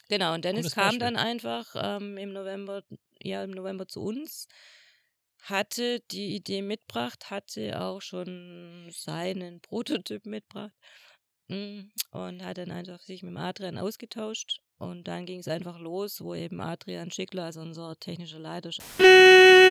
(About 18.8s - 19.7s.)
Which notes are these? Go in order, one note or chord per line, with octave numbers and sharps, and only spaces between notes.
F#4